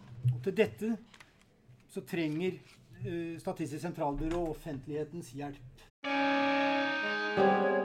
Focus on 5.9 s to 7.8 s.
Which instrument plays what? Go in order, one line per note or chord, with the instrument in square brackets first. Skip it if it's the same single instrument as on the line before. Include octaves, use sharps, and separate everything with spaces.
[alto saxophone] C#4 [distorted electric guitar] D#4 D5
[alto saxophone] G#3
[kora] G3 B3 C4 [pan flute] C#5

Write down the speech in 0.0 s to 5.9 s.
Og til dette så trenger øh, Statistisk sentralbyrå offentlighetens hjelp.